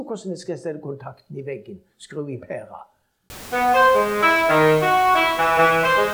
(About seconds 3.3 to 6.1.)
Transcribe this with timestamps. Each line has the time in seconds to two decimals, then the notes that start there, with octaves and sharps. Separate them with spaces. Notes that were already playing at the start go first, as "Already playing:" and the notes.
3.52 B3
3.74 C5
3.94 G#3
4.22 E4
4.48 D#3
4.81 F#4
5.14 E4
5.37 E3
5.57 E3
5.83 C5
5.97 G#3